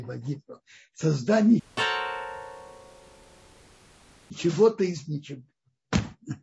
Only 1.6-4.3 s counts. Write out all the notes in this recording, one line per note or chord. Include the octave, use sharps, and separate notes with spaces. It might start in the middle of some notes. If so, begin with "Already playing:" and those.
F#4 A4 A#4 C5 C#5 F#5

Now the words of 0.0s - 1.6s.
Вагифра. Создание